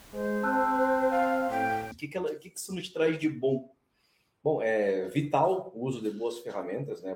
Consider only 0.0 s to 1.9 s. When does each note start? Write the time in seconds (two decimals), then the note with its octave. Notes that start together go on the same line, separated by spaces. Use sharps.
0.13 G#3 C5
0.43 C4 A5 E6 F#6
1.10 F5
1.50 A2 G5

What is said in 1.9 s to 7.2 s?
O que, que, ela, o que, que isso nos traz de bom? Bom, é vital o uso de boas ferramentas, né?